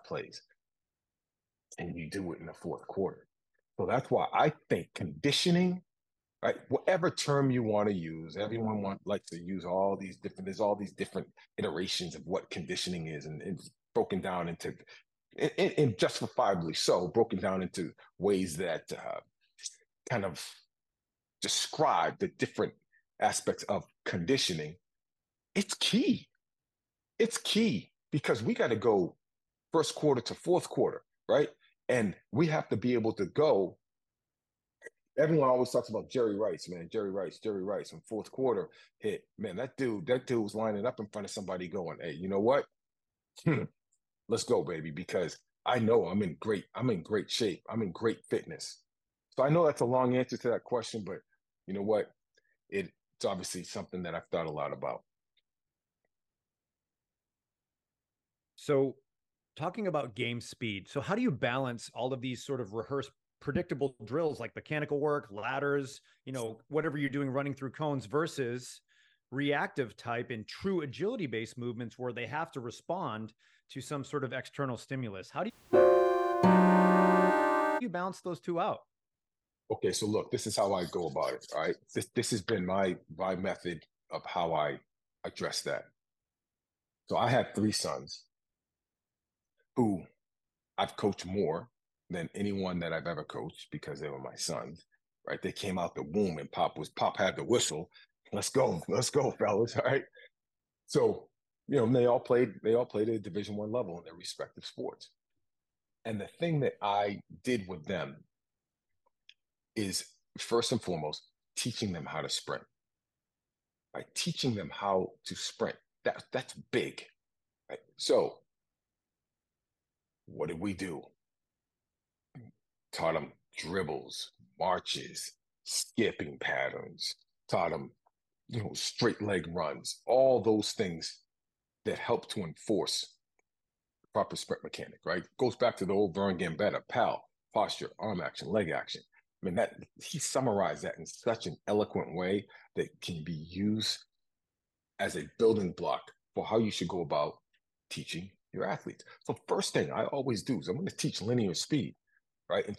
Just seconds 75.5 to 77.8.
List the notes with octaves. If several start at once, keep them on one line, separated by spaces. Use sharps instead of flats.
F4 F#4 C5 D5 G5
F#3 D4 D#4 G4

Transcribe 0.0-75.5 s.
plays. And you do it in the fourth quarter. So that's why I think conditioning, right, whatever term you want to use, everyone want likes to use all these different, there's all these different iterations of what conditioning is, and it's broken down into and, and justifiably so, broken down into ways that uh, kind of describe the different aspects of conditioning. It's key. It's key because we got to go first quarter to fourth quarter, right? And we have to be able to go. Everyone always talks about Jerry Rice, man. Jerry Rice, Jerry Rice. In fourth quarter hit, man. That dude, that dude was lining up in front of somebody, going, "Hey, you know what? let's go, baby, because I know I'm in great, I'm in great shape. I'm in great fitness. So I know that's a long answer to that question, but you know what? It, it's obviously something that I've thought a lot about. So talking about game speed. So how do you balance all of these sort of rehearsed predictable drills like mechanical work, ladders, you know, whatever you're doing running through cones versus reactive type and true agility based movements where they have to respond to some sort of external stimulus. How do